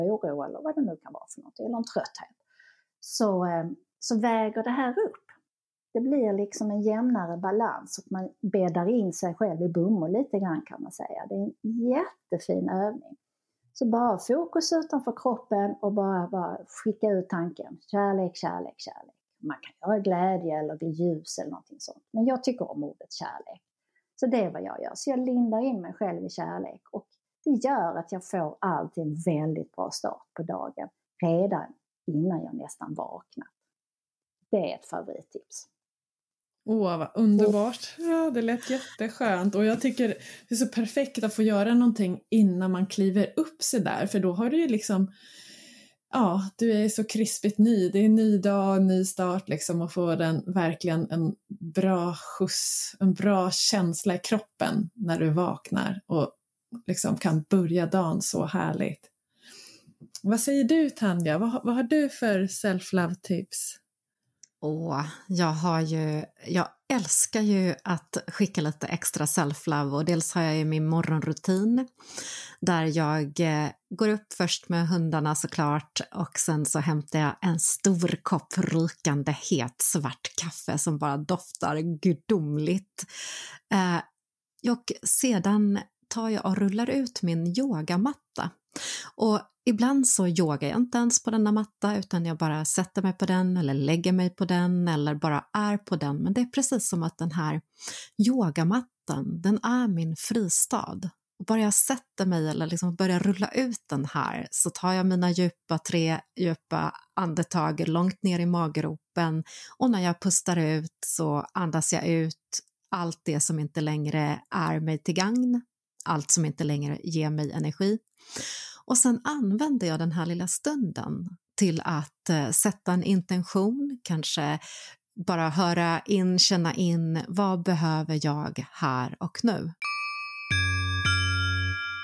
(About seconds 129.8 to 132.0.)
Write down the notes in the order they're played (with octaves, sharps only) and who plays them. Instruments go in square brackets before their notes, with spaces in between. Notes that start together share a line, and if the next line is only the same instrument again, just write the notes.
[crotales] D6 D7
[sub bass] F#2 [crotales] G#6 D7
[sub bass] F#2 [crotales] F6 G#6 D7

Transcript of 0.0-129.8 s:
oro eller vad det nu kan vara för något, eller en trötthet, så, eh, så väger det här upp. Det blir liksom en jämnare balans och man bäddar in sig själv i bomull lite grann kan man säga. Det är en jättefin övning. Så bara fokus utanför kroppen och bara, bara skicka ut tanken. Kärlek, kärlek, kärlek. Man kan göra glädje eller bli ljus eller någonting sånt. Men jag tycker om ordet kärlek. Så det är vad jag gör. Så jag lindar in mig själv i kärlek och det gör att jag får alltid en väldigt bra start på dagen redan innan jag nästan vaknar. Det är ett favorittips. Åh, vad underbart! Ja, det lät jätteskönt och jag tycker det är så perfekt att få göra någonting innan man kliver upp sig där för då har du ju liksom Ja, du är så krispigt ny. Det är en ny dag, en ny start liksom och få den verkligen en bra skjuts, en bra känsla i kroppen när du vaknar och liksom kan börja dagen så härligt. Vad säger du Tanja? Vad, vad har du för self-love tips? Åh, jag har ju, jag älskar ju att skicka lite extra self-love och dels har jag ju min morgonrutin där jag eh, går upp först med hundarna såklart och sen så hämtar jag en stor kopp rykande het svart kaffe som bara doftar gudomligt. Eh, och sedan tar jag och rullar ut min yogamatta. Och ibland så yogar jag inte ens på denna matta utan jag bara sätter mig på den eller lägger mig på den eller bara är på den. Men det är precis som att den här yogamattan, den är min fristad. Och bara jag sätter mig eller liksom börjar rulla ut den här så tar jag mina djupa tre djupa andetag långt ner i maggropen och när jag pustar ut så andas jag ut allt det som inte längre är mig till gagn, allt som inte längre ger mig energi. Och sen använder jag den här lilla stunden till att eh, sätta en intention, kanske bara höra in, känna in, vad behöver jag här och nu?